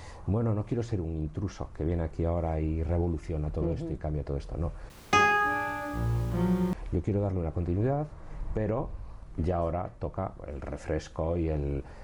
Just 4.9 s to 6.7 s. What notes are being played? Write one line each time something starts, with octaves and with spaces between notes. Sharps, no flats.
G#4
D4
A#1
F3 F#3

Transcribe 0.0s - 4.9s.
bueno, no quiero ser un intruso que viene aquí ahora y revoluciona todo esto y cambia todo esto. No,